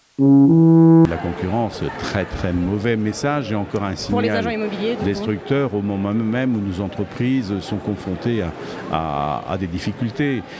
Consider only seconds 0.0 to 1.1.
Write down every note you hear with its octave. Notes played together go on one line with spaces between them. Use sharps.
C#3
E3